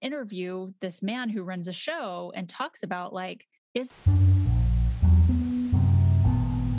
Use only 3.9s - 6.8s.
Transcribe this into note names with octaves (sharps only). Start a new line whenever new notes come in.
F#2 D4
A#1
E2 F#3
B3
F#2 C3
G#1 A#2 C#3 B3